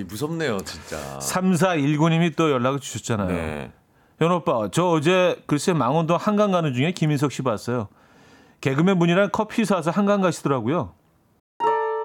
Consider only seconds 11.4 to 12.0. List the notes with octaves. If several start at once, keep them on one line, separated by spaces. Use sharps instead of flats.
A4 D5 A#5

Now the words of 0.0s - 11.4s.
이 무섭네요, 진짜. 3419님이 또 연락을 주셨잖아요. 네. 현 오빠, 저 어제 글쎄 망원동 한강 가는 중에 김인석 씨 봤어요. 개그맨 분이랑 커피 사서 한강 가시더라고요.